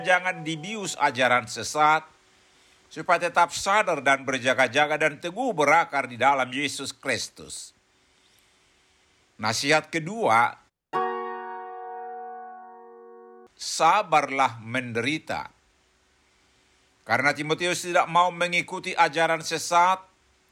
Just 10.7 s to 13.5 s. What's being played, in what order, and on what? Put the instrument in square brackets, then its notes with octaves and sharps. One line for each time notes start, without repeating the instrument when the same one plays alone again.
[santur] A#3 F#4 G#5 A#5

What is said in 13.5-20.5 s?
sabarlah menderita. Karena Timotius tidak mau mengikuti ajaran sesat,